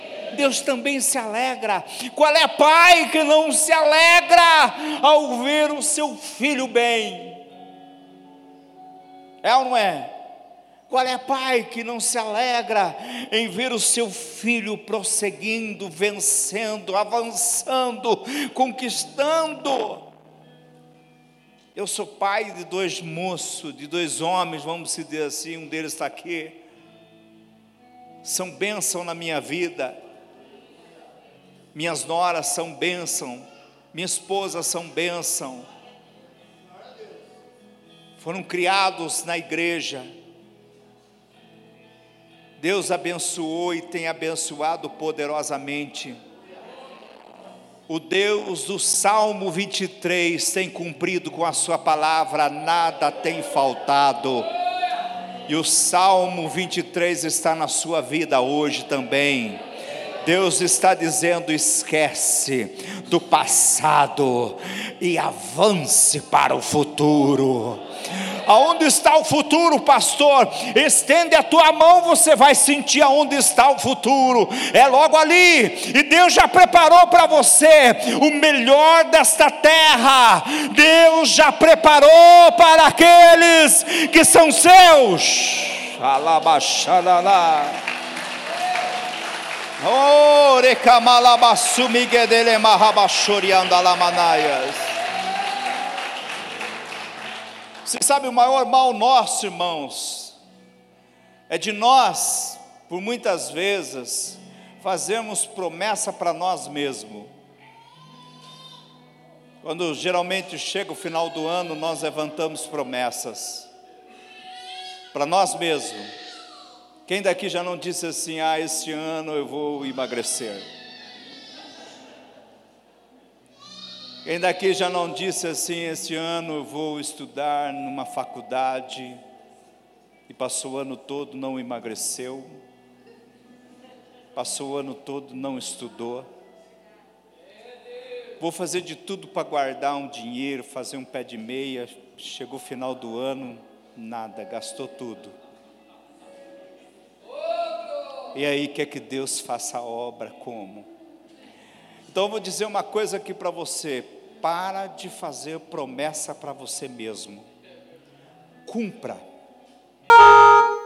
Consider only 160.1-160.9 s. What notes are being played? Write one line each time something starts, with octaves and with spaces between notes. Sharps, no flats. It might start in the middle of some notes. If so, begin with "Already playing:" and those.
Already playing: A#4
G#4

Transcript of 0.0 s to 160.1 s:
Deus também se alegra. Qual é pai que não se alegra ao ver o seu filho bem? É ou não é? Qual é pai que não se alegra em ver o seu filho prosseguindo, vencendo, avançando, conquistando? Eu sou pai de dois moços, de dois homens, vamos dizer assim, um deles está aqui. São bênção na minha vida minhas noras são bênção, minha esposa são bênção. Foram criados na igreja. Deus abençoou e tem abençoado poderosamente. O Deus do Salmo 23 tem cumprido com a sua palavra, nada tem faltado. E o Salmo 23 está na sua vida hoje também. Deus está dizendo: esquece do passado e avance para o futuro. Aonde está o futuro, pastor? Estende a tua mão, você vai sentir aonde está o futuro. É logo ali. E Deus já preparou para você o melhor desta terra. Deus já preparou para aqueles que são seus. Alabaxalala. Você sabe o maior mal nosso, irmãos, é de nós, por muitas vezes, fazermos promessa para nós mesmos. Quando geralmente chega o final do ano, nós levantamos promessas para nós mesmos. Quem daqui já não disse assim: ah, este ano eu vou emagrecer? Quem daqui já não disse assim: este ano eu vou estudar numa faculdade e passou o ano todo não emagreceu? Passou o ano todo não estudou? Vou fazer de tudo para guardar um dinheiro, fazer um pé de meia. Chegou o final do ano, nada, gastou tudo. E aí quer que Deus faça a obra como? Então eu vou dizer uma coisa aqui para você: para de fazer promessa para você mesmo. Cumpra.